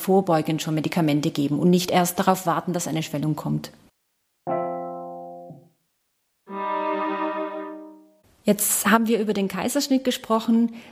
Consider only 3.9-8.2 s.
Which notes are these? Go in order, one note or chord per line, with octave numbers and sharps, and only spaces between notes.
F3 C4 E5
G3 D#4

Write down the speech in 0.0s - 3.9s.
vorbeugend schon Medikamente geben und nicht erst darauf warten, dass eine Schwellung kommt.